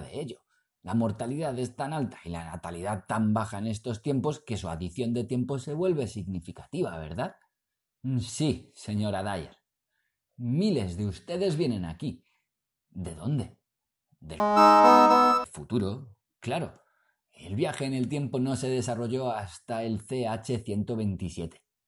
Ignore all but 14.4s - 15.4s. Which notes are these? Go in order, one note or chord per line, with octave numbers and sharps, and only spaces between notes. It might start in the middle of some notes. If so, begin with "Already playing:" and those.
Already playing: G#3
D#4 E6
B3 E6
B3 E6